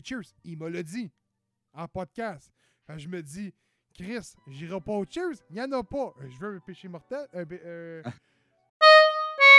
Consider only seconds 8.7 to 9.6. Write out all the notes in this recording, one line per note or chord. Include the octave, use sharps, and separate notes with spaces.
D#5
C#5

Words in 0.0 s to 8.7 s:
Cheers. Il m'a le dit en podcast. Je me dis, Chris, j'irai pas au Cheers. Il n'y en a pas. Euh, Je veux un péché mortel. euh, euh,